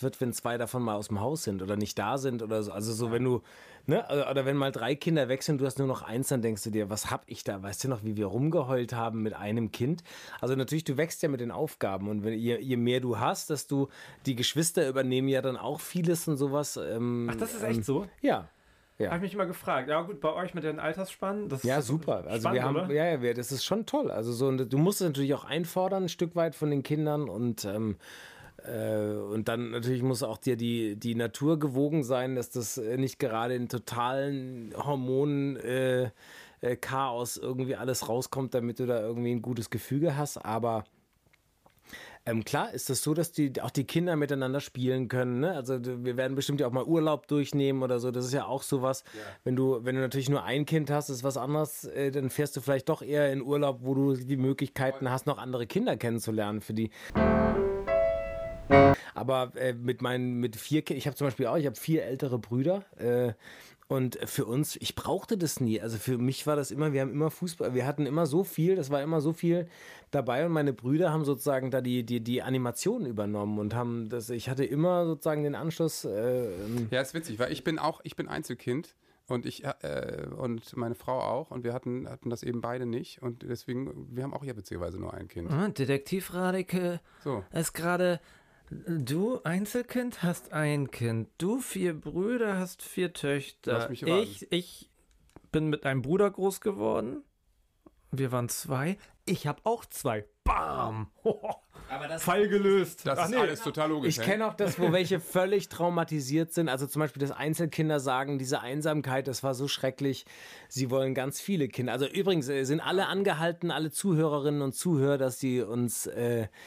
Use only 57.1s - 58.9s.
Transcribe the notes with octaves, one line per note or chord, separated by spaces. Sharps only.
D#1 A3 C4
G3
C#5 E5
G1 C#3 A#6 C#7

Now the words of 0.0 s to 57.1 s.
wird, wenn zwei davon mal aus dem Haus sind oder nicht da sind oder so. Also so, wenn du, ne, oder wenn mal drei Kinder weg sind, du hast nur noch eins, dann denkst du dir, was hab ich da? Weißt du noch, wie wir rumgeheult haben mit einem Kind? Also natürlich, du wächst ja mit den Aufgaben und wenn, je, je mehr du hast, dass du, die Geschwister übernehmen ja dann auch vieles und sowas. Ähm, Ach, das ist echt so? Ja. Ja. Habe ich mich immer gefragt. Ja gut, bei euch mit den Altersspannen, das Ja, ist super. Also spannend, wir haben, oder? ja, ja, das ist schon toll. Also so, du musst es natürlich auch einfordern, ein Stück weit von den Kindern und ähm, äh, und dann natürlich muss auch dir die, die Natur gewogen sein, dass das äh, nicht gerade in totalen Hormonen äh, äh, Chaos irgendwie alles rauskommt, damit du da irgendwie ein gutes Gefüge hast. Aber Ähm, klar ist das so, dass die auch die Kinder miteinander spielen können. Ne? Also wir werden bestimmt ja auch mal Urlaub durchnehmen oder so. Das ist ja auch sowas. Wenn du wenn du natürlich nur ein Kind hast, ist was anderes. Äh, dann fährst du vielleicht doch eher in Urlaub, wo du die Möglichkeiten hast, noch andere Kinder kennenzulernen für die.